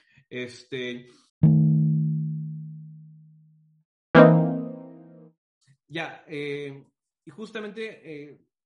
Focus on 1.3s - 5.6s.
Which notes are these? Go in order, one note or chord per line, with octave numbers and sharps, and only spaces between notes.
D#3 A3
E3 A#3 C4 D#4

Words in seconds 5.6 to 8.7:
ya, eh, y justamente eh,